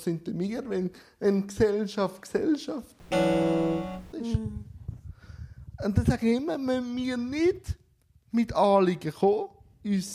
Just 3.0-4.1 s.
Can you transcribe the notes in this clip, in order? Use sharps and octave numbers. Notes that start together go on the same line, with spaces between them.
E3 F#3 C#4 D4